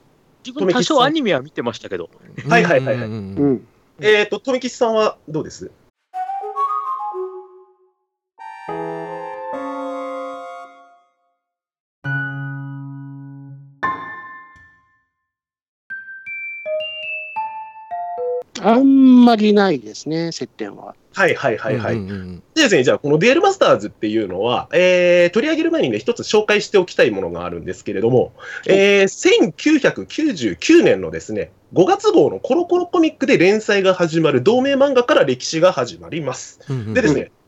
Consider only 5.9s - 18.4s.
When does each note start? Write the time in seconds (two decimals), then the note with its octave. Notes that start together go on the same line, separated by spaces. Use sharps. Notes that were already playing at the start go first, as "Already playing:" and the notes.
6.14 F#5
6.26 G5
6.42 G#4
6.55 C#6
6.68 D#6
6.84 C6
6.99 G#5
7.13 F#4
8.39 G5 A5 A#5
8.69 E3 G#4
9.07 C5
9.53 C#4 F5 C#6 D#6
12.04 C#3 F#6
13.83 C6 A6
15.90 G6
16.26 D7
16.66 D#5
16.80 F7
17.03 E7
17.36 A5
17.91 F5
18.18 B4